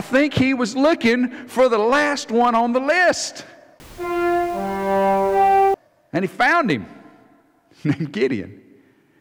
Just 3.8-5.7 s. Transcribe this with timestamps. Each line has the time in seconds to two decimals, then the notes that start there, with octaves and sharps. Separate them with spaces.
3.99 F4
4.53 G3
5.30 G4